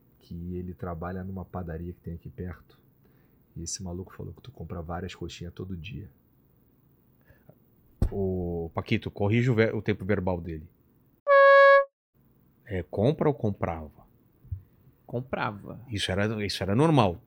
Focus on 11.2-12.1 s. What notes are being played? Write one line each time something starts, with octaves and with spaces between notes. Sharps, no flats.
C#5